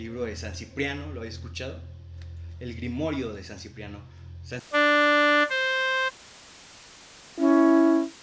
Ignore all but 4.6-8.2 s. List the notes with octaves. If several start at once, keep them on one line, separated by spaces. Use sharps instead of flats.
D4
C5
C#4 E4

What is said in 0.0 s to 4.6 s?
libro de San Cipriano, ¿lo habéis escuchado? El Grimorio de San Cipriano. San